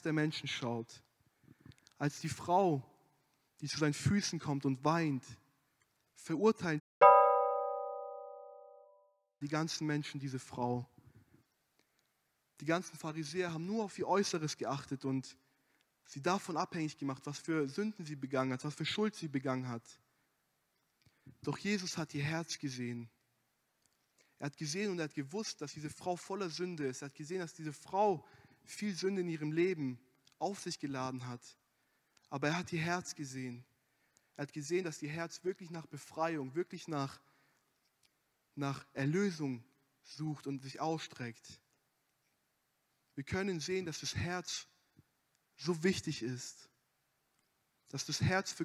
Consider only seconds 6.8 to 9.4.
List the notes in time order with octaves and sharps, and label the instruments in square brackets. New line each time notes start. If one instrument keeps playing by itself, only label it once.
[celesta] B4 C#5 D5 G5 B5 D#6